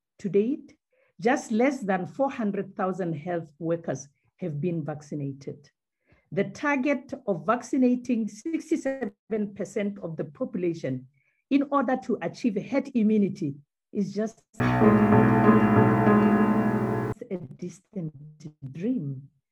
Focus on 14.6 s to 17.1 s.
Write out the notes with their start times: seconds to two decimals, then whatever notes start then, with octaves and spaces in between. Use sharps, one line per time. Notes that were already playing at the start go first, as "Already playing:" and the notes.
Already playing: B1
14.81 A2 G#3
15.12 B1
15.44 A2 G#3
15.76 B1
16.06 G#3